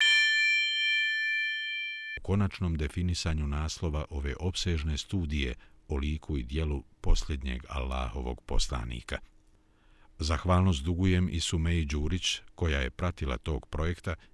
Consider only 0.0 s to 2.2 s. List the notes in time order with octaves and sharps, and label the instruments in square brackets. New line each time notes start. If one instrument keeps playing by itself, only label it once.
[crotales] A6 D7 G7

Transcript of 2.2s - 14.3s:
konačnom definisanju naslova ove obsežne studije o liku i dijelu posljednjeg Allahovog poslanika. Zahvalnost dugujem i Sumeji Đurić, koja je pratila tog projekta